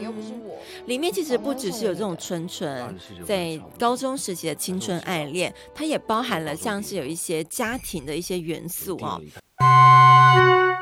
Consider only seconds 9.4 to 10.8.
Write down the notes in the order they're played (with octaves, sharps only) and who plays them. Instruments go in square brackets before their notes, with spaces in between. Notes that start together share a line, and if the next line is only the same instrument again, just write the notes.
[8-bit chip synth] C3 [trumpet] F#5 [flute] C6
[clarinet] F#4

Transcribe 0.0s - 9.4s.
你又不是我。里面其实不只是有这种纯纯在高中时期的青春爱恋，它也包含了像是有一些家庭的一些元素哦。